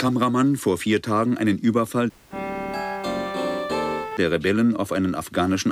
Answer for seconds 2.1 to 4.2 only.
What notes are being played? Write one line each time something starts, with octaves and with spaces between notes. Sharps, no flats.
D1 G3
E5 G#5
F#1 F4 C5 D5 F5
F2 F#3 C4 D4
D#2 C4 G4 A4 C5